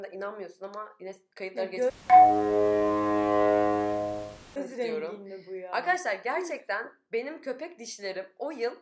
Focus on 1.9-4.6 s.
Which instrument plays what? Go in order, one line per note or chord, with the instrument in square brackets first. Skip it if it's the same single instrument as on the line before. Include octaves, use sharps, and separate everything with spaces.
[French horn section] G#2 [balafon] F#5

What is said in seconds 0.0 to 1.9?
inan- inanmıyorsun ama yine kayıtlar geçsin